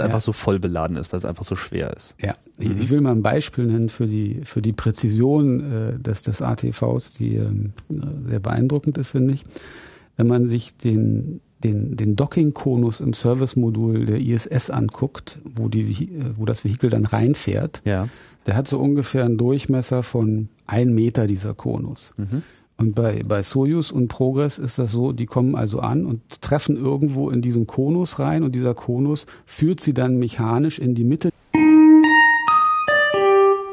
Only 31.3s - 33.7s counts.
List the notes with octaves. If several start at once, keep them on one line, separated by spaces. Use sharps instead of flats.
D#4
A#5
D#6
D5
G4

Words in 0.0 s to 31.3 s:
einfach so voll beladen ist, weil es einfach so schwer ist. Ja, mhm. ich, will mal ein Beispiel nennen für die für die Präzision äh, des des ATVs, die äh, sehr beeindruckend ist, finde ich. Wenn man sich den den, den Docking-Konus im Service-Modul der ISS anguckt, wo, die, wo das Vehikel dann reinfährt, ja. der hat so ungefähr einen Durchmesser von ein Meter dieser Konus. Mhm. Und bei, bei Soyuz und Progress ist das so, die kommen also an und treffen irgendwo in diesen Konus rein und dieser Konus führt sie dann mechanisch in die Mitte